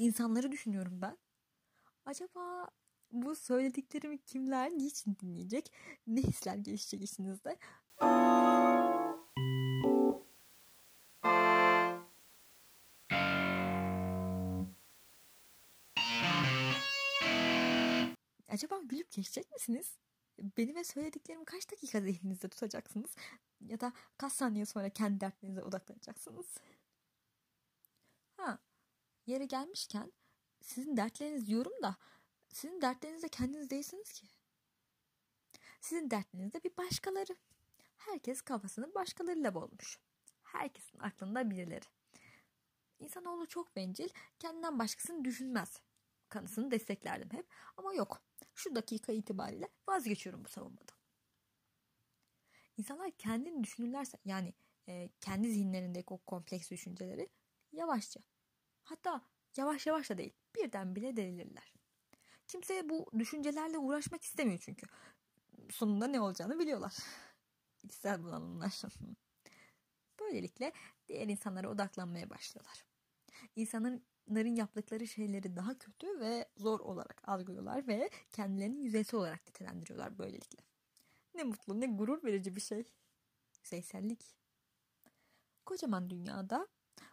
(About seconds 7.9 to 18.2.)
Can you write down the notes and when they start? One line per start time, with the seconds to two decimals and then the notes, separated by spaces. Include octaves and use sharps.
8.01 E3 B3 D4 F4 A4 C#5 D5 D#6
9.37 C3 B5
9.84 B3 C#4 G4 A4
11.23 F3 A3 C5 D5
13.11 F#2 F5
15.98 A#2 A#5
16.24 D3 F3
16.44 C3
16.71 C#5
17.22 B2 E4